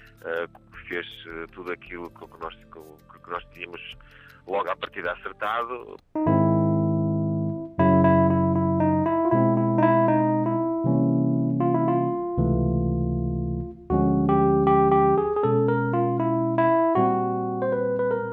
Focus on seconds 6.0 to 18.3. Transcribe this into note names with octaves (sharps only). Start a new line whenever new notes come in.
D#4
G#2 D#3 G#3 C4 E4
F#2 C#3 F#3 E4
E4
E4
E4
D#4
E4
F4
B2 G#3 C4 E4
E4
D#4
E4
D#4
E4
C3 E3 G3 A#3 C#4
F4
E4
F4
C#2 C3 E3 A3
D2 D3 F3 G#3 C#4 F#4
G4
G4
G4
G#4
G#4
B2 G#3 C#4 A4
A#4
F4
E4
E4
A#2 G3 C4 F#4
C5
B4
B4
A#4